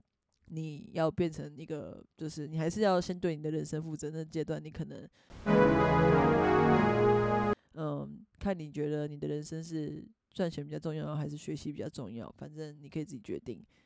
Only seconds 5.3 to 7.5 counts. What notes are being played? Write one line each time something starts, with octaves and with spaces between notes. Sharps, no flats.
D#2 C#3 E3 G#3 B4
G#4
F#2 D#3 A#3
F#4
A#2 G#3 G#4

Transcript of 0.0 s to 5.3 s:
你要变成一个，就是你还是要先对你的人生负责。那阶段你可能，